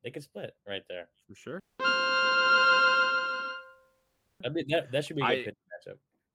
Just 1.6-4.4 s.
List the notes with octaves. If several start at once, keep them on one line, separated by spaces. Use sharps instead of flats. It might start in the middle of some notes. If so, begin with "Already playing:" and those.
C5 F6